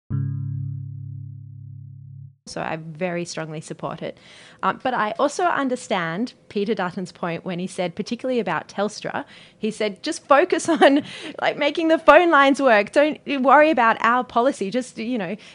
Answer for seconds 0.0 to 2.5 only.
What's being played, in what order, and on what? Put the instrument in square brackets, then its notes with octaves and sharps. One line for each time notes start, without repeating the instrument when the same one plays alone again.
[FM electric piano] G#2 C#3